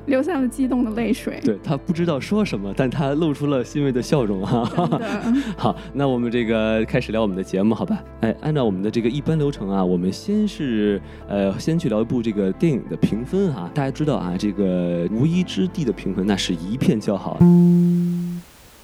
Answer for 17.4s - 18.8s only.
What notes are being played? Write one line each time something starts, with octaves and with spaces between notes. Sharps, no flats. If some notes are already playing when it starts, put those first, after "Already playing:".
F3